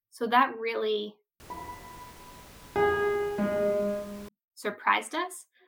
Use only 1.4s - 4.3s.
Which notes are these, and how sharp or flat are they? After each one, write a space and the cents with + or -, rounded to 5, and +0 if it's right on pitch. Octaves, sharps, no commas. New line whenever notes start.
B5 +0
G#4 -25
G#3 -30